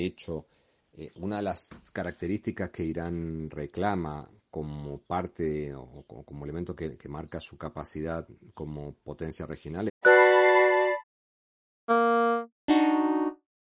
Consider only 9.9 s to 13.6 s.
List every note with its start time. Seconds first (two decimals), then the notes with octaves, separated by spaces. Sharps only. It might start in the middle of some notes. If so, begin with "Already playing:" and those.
10.05 F#4 B4 D5 A5 B5 F#6 C7
11.89 A#3
12.68 D4 D#4 F#4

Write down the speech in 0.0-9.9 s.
hecho, eh, una de las características que Irán reclama como parte o como, elemento que, marca su capacidad como potencia regional